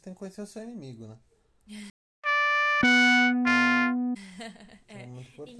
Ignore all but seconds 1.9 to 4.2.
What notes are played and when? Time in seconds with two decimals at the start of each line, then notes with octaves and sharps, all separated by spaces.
2.25 D5
2.83 B3 F#5
3.46 F4